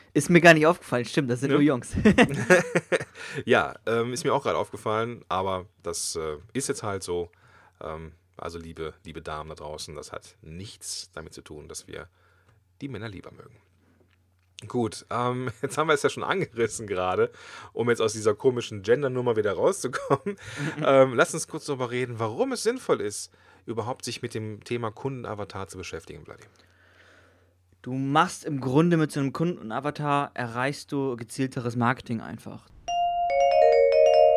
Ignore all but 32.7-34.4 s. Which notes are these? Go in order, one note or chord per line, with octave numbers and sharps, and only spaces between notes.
F5
C#5
F5
D#5
A#4
C#5
D#5
F5
D#5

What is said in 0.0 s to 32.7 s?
ist mir gar nicht aufgefallen, stimmt, das sind ne? nur Jungs. ja, ähm, ist mir auch gerade aufgefallen, aber das äh, ist jetzt halt so. Ähm, also liebe, liebe Damen da draußen, das hat nichts damit zu tun, dass wir die Männer lieber mögen. Gut, ähm, jetzt haben wir es ja schon angerissen gerade, um jetzt aus dieser komischen Gender-Nummer wieder rauszukommen. ähm, lass uns kurz darüber reden, warum es sinnvoll ist, überhaupt sich mit dem Thema Kundenavatar zu beschäftigen, Vladi. Du machst im Grunde mit so einem Kundenavatar, erreichst du gezielteres Marketing einfach.